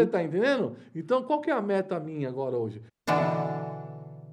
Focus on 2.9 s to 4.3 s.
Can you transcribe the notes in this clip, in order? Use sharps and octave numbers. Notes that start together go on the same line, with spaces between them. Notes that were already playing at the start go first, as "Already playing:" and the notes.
B2 D3 E3 D4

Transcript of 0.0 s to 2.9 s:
está entendendo? Então, qual que é a meta minha agora hoje?